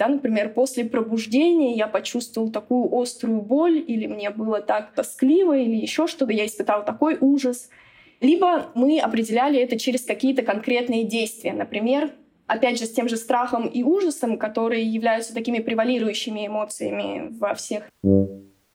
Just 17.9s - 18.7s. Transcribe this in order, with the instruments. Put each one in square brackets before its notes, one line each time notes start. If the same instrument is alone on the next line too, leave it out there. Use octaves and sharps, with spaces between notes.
[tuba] G2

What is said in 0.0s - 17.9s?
Да? Например, после пробуждения я почувствовал такую острую боль, или мне было так тоскливо, или еще что-то, я испытал такой ужас. Либо мы определяли это через какие-то конкретные действия. Например, опять же, с тем же страхом и ужасом, которые являются такими превалирующими эмоциями во всех